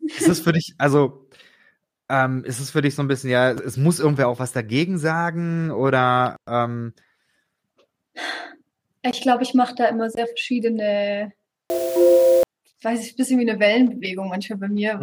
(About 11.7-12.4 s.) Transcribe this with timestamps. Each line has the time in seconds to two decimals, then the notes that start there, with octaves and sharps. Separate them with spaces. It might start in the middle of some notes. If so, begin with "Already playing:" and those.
Already playing: F4 C5 E5
11.96 F4 C5